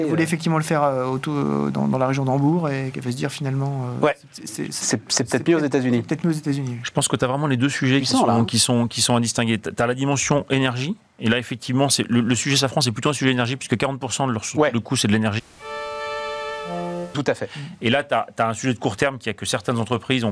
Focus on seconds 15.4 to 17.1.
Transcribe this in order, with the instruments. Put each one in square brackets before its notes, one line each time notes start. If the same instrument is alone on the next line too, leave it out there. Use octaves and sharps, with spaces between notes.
[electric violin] A4 [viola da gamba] D5
[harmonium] F3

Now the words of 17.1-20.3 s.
Tout à fait. Et là, tu as, un sujet de court terme qui a que certaines entreprises, on